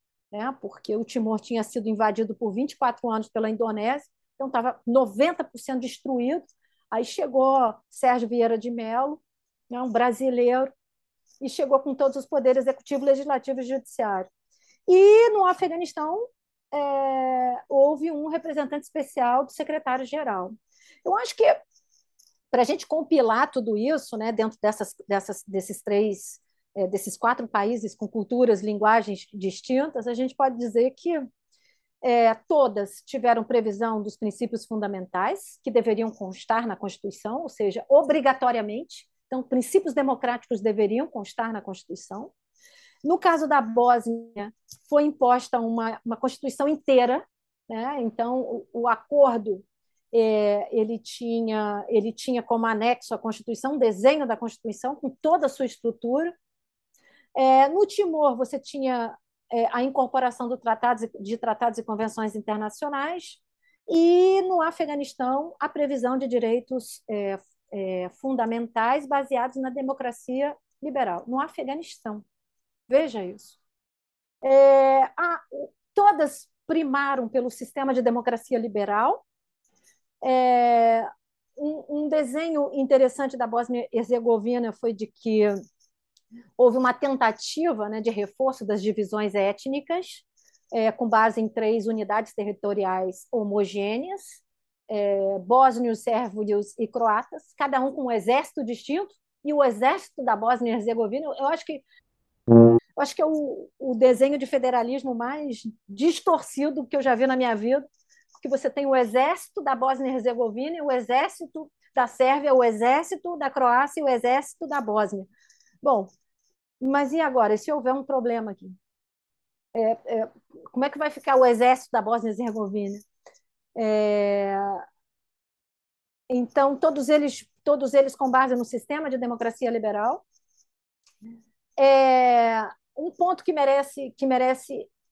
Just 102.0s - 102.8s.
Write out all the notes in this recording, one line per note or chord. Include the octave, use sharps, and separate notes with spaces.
A#2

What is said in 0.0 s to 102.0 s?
né? porque o Timor tinha sido invadido por 24 anos pela Indonésia, então estava 90% destruído. Aí chegou Sérgio Vieira de Mello, né, um brasileiro, e chegou com todos os poderes executivo, legislativo e judiciário. E no Afeganistão é, houve um representante especial do secretário-geral. Eu acho que para a gente compilar tudo isso, né, dentro dessas, dessas, desses três, é, desses quatro países com culturas, linguagens distintas, a gente pode dizer que é, todas tiveram previsão dos princípios fundamentais que deveriam constar na Constituição, ou seja, obrigatoriamente. Então, princípios democráticos deveriam constar na Constituição. No caso da Bósnia, foi imposta uma, uma Constituição inteira, né? então o, o acordo é, ele, tinha, ele tinha como anexo a Constituição, um desenho da Constituição com toda a sua estrutura. É, no Timor, você tinha é, a incorporação do tratados, de tratados e convenções internacionais, e no Afeganistão, a previsão de direitos é, é, fundamentais baseados na democracia liberal. No Afeganistão. Veja isso. É, a, todas primaram pelo sistema de democracia liberal, é, um, um, desenho interessante da Bósnia-Herzegovina foi de que houve uma tentativa né, de reforço das divisões étnicas, é, com base em três unidades territoriais homogêneas, é, bósnios, sérvios e croatas, cada um com um exército distinto, e o exército da Bósnia-Herzegovina, eu acho que